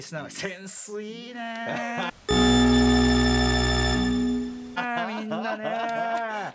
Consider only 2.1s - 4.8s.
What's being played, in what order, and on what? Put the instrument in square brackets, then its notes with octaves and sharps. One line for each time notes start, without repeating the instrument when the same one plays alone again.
[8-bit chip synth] B1 A6 [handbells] B3 G#4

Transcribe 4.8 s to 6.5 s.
みんなね。